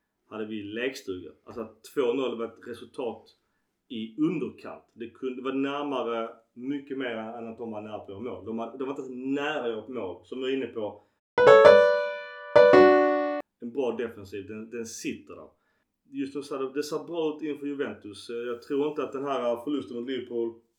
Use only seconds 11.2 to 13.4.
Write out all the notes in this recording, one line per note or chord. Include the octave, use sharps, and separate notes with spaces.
B4
A4 C#5
B4 D5
B4 D5
D4 F#4